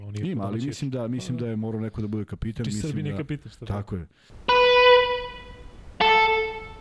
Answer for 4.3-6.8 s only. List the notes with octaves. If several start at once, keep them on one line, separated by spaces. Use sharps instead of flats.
B4
A4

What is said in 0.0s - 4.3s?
On ima, ali mislim da, mislim da je morao neko da bude kapitan. Či mislim Srbi da, kapitan, što Tako je.